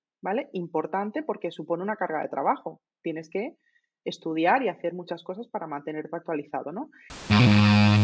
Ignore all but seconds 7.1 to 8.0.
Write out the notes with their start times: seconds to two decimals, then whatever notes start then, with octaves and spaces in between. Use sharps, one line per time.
7.31 G#2
7.39 B2
7.47 G#2